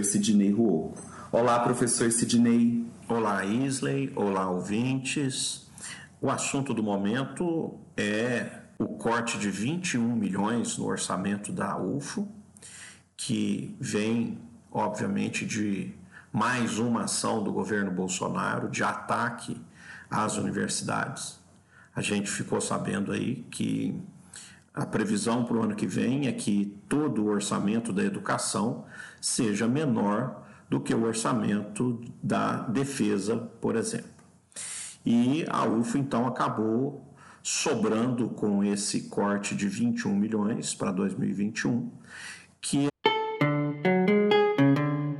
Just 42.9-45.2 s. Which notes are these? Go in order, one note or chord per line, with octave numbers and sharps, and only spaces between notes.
A4
D3
F#3
G#3
G#4
C#3
D3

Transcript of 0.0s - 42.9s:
Sidney Ruoco. Olá, professor Sidney. Olá, Isley. Olá, ouvintes. O assunto do momento é o corte de 21 milhões no orçamento da UFO, que vem, obviamente, de mais uma ação do governo Bolsonaro de ataque às universidades. A gente ficou sabendo aí que a previsão para o ano que vem é que todo o orçamento da educação seja menor do que o orçamento da defesa, por exemplo. E a UFO então acabou sobrando com esse corte de 21 milhões para 2021, que